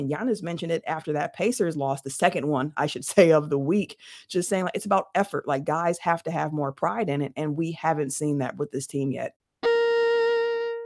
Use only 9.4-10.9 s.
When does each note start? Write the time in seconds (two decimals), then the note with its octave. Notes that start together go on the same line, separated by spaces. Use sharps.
9.64 A#4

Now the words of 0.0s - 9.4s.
And Giannis mentioned it after that Pacers lost the second one, I should say, of the week, just saying like it's about effort. Like guys have to have more pride in it. And we haven't seen that with this team yet.